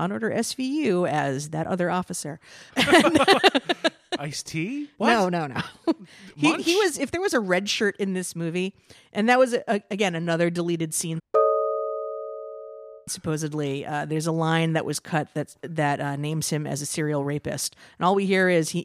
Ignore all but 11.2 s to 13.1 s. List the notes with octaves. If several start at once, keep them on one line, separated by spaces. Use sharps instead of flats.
A4 C#5 D#5 D#6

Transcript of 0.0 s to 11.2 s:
and Order SVU as that other officer. Ice-T? No, no, no. he, Munch? he was. If there was a red shirt in this movie, and that was a, again another deleted scene.